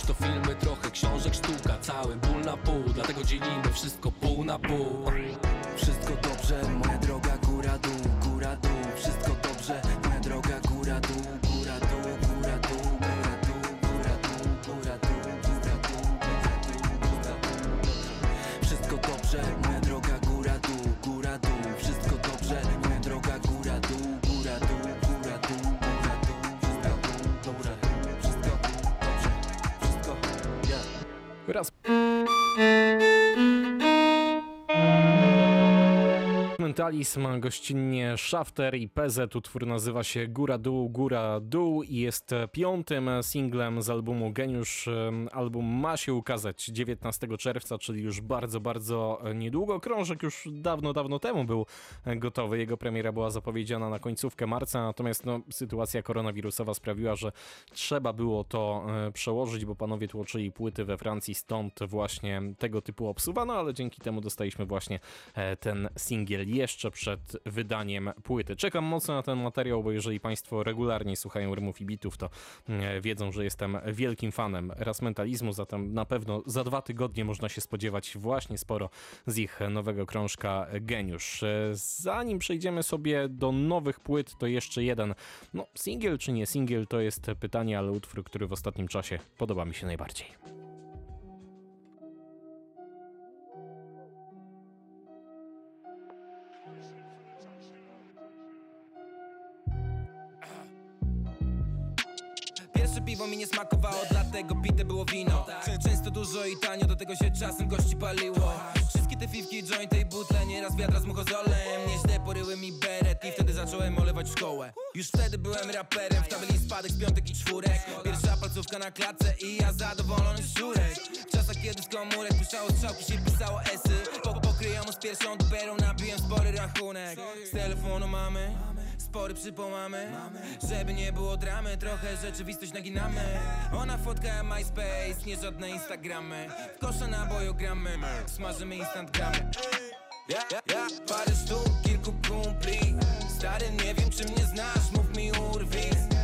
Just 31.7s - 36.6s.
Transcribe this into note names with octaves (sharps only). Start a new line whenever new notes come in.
A#3
D6
A3
A4
B3
D#4
E3 D#4 F5
F#3 A4 C#5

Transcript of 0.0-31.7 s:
to filmy, trochę książek, sztuka Cały ból na pół, dlatego dzielimy wszystko pół na pół. Wszystko dobrze, moja droga góra dół, góra dół Wszystko Raz